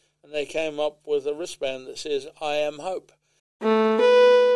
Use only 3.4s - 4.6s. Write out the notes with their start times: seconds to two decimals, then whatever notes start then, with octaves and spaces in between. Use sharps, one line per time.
3.62 A3
4.01 B4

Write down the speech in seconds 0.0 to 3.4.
And they came up with a wristband that says, I am hope.